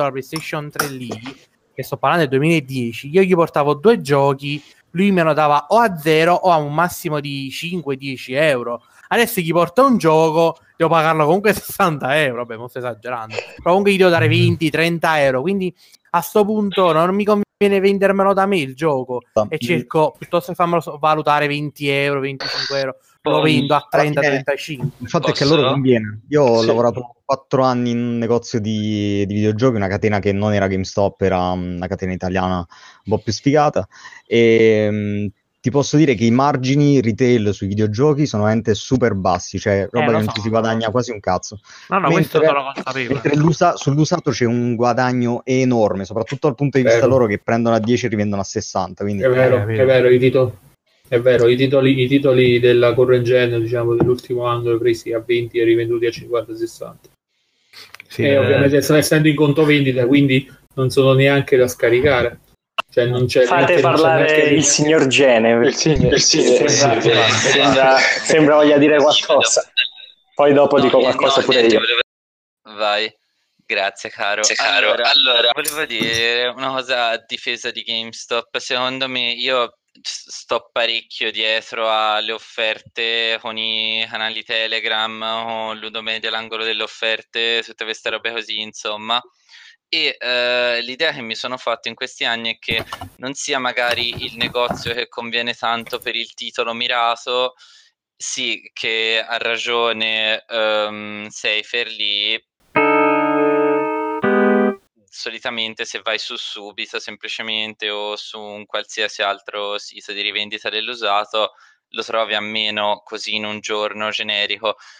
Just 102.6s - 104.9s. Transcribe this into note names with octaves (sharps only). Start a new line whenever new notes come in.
D3 D#4 A4
G#3 B3 G4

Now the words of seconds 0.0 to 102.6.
la PlayStation 3 lì, che sto parlando del 2010, io gli portavo due giochi, lui me lo dava o a zero o a un massimo di 5-10 euro. Adesso gli porto un gioco, devo pagarlo comunque 60 euro, vabbè, non sto esagerando, però comunque gli devo dare 20-30 euro, quindi a sto punto non mi conviene vendermelo da me il gioco e cerco piuttosto che farmelo valutare 20 euro, 25 euro, lo vendo a alla fine- 30-35. Il fatto è che loro conviene. Io ho Sì. lavorato quattro anni in un negozio di, di videogiochi, una catena che non era GameStop, era una catena italiana un po' più sfigata. E mm, ti posso dire che i margini retail sui videogiochi sono veramente super bassi, cioè roba Eh, lo che non so. ci si guadagna quasi un cazzo. No, no, Mentre- questo sono consapevole. Mentre l'usa- sull'usato c'è un guadagno enorme, soprattutto dal punto di vista loro che prendono a 10 e rivendono a 60. Quindi È vero, Eh, è vero, i titoli, è vero, i titoli, i titoli della current gen, diciamo, dell'ultimo anno presi a 20 e rivenduti a 50-60. Sì, e eh, ovviamente stanno essendo in conto vendita, quindi non sono neanche da scaricare. Cioè non c'è Fate parlare il signor Gene. Il signor- il signor- sembra, sì, sì. sembra, sembra voglia dire qualcosa. Poi dopo dico qualcosa pure niente, io. volevo- Vai. Grazie caro. caro. Allora, allora, volevo dire una cosa a difesa di GameStop. Secondo me io sto parecchio dietro alle offerte con i canali Telegram, con Ludomedia, l'angolo delle offerte, tutte queste robe così, insomma. E eh, l'idea che mi sono fatto in questi anni è che non sia magari il negozio che conviene tanto per il titolo mirato, sì, che ha ragione um, Seifer lì